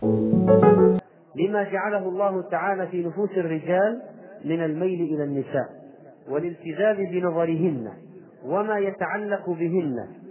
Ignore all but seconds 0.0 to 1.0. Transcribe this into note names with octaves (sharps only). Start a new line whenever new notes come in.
A2 G#4 B4
A2
F#3
G#2 A4 C#5
F#3 G#4 B4
F#4 A4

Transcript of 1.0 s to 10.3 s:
لما جعله الله تعالى في نفوس الرجال من الميل إلى النساء والالتزام بنظرهن وما يتعلق بهن